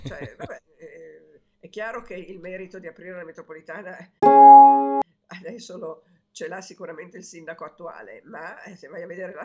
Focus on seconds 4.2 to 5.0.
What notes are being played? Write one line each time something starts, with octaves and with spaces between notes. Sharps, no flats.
C#4 G#4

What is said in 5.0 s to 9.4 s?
adesso lo, ce l'ha sicuramente il sindaco attuale, ma eh, se vai a vedere la